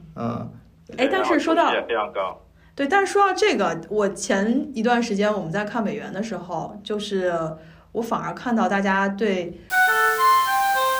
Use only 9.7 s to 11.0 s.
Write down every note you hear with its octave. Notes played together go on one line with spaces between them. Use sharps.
F#5
A4
C6
G5
C5